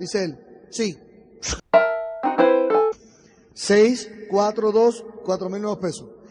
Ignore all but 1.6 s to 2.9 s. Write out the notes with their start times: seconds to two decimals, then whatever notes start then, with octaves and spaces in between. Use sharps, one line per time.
1.73 A#4 E5 A5
2.23 C4 D#4 F#4
2.38 C4 E4 B4 C5
2.70 A4 G#5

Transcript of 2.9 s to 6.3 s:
6, 4, 2, 4 mil nuevos pesos.